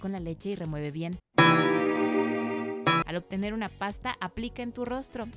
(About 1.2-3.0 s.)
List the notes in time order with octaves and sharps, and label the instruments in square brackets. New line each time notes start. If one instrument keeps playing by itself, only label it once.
[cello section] A#2 A#3 D#4 G4 [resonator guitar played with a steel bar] E3
[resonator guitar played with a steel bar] E3